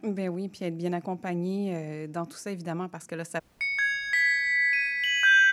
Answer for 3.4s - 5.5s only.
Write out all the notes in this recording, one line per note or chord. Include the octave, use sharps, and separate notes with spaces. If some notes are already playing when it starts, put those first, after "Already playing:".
C#7
G#6
B6
D#7
F#7
G6